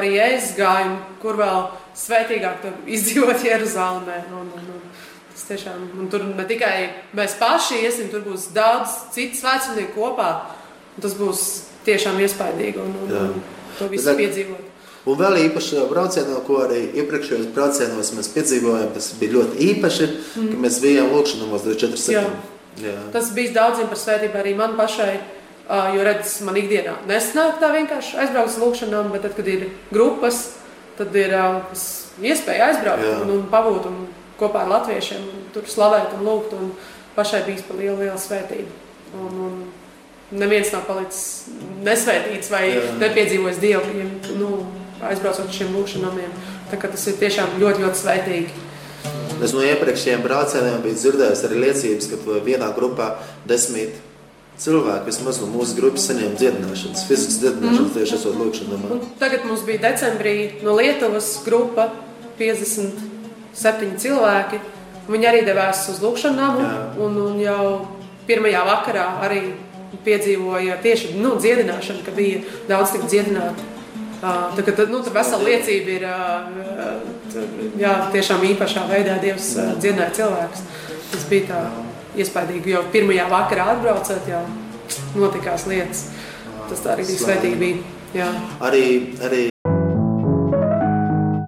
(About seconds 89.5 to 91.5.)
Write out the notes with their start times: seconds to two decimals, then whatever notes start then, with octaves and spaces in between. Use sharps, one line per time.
89.65 F#2 E3 B4
89.95 A2 E3
90.23 F#2 C#3 E3
90.52 G#2 E3 C#5
90.62 D#5
90.71 E5
90.81 G#2 D#3 F#5
91.10 G#2 D#3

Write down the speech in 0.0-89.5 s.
arī es gāju, kur vēl svētīgāk izdzīvot Jeruzalemē. Un, un, un, tas tiešām, un tur ne tikai mēs paši iesim, tur būs daudz citu svētceļnieku kopā. Tas būs tiešām iespaidīgi un, un, un to visu piedzīvot. Un vēl īpaši braucienā, ko arī iepriekšējos braucienos mēs piedzīvojām, tas bija ļoti īpaši, mm. ka mēs bijām lūkšanos 24 septembrī. Tas bija daudziem par svētību arī man pašai. Jo, redziet, man ikdienā nesnāk tā vienkārši aizbraukt uz lūkšanām, bet tad, kad ir grupas, tad ir uh, iespēja aizbraukt Jā. un, un pabūt un kopā ar latviešiem, un tur slavēt un lūgt. Un pašai bijis par lielu, lielu svētību. Un, un neviens nav palicis nesvētīts vai Jā. nepiedzīvojis dievu, nu, aizbraucot uz šiem lūkšanām. Tas ir tiešām ļoti, ļoti svētīgi. Es no iepriekšējiem braucieniem biju dzirdējis arī liecības, ka vienā grupā desmit cilvēki, vismaz no mūsu grupas, saņem dziedināšanas, fiziskas dziedināšanas mm. tieši esot lūkšanām. Tagad mums bija decembrī no Lietuvas grupa 57 cilvēki. Viņi arī devās uz lūkšanām un, un jau pirmajā vakarā arī piedzīvoja tieši nu, dziedināšanu, ka bija daudz tik dziedināti. Tā, tā, nu, tā vesela liecība ir jā, tiešām īpašā veidā Dievs dziedināja cilvēkus. Tas bija tā iespaidīgi, jo pirmajā vakarā atbraucot, jau notikās lietas. Tas tā arī bija svētīgi. Bija, jā. arī, arī